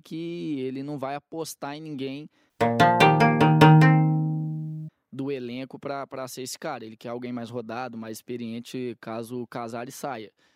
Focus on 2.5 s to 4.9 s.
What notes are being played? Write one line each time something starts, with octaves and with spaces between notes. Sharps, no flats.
A#2
F3
D#3 G4
A#3
D#3
D#3
C4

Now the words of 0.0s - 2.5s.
que ele não vai apostar em ninguém